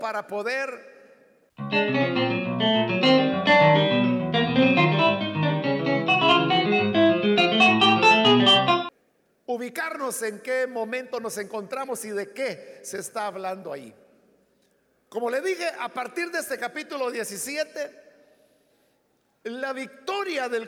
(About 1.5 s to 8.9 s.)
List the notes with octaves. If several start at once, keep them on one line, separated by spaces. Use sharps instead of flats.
C#2
G#3 D4
C3
C#4
F3
A#2 C4
F#3
B1
A3
A#2
F#3
D#3 C4
G3
F#2
F#2 D4
D#3
G3
B2
F#3
E2
E2 A#3
B2
C4
F#3
D#3 F4
G3
E4
G#2
G#2 D#4
D#3
D4
G3
C#3 C#4
E3
C#4
C#2
C#2 F#4
C#3 E4
F4
E3
F3 F#4
G#3
F#4
G#2
G#2 E4
F3
G#3
F3 F4
A3
F#4
A2
A2 G4
F3
A4
A3
B2 G#4
G3
G4
C2
F4